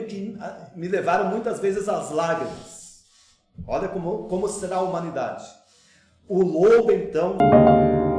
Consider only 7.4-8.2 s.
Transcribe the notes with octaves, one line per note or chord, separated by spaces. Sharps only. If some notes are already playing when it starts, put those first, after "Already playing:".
Already playing: D#2 D3 G#3 F5
D#2 D#5
F5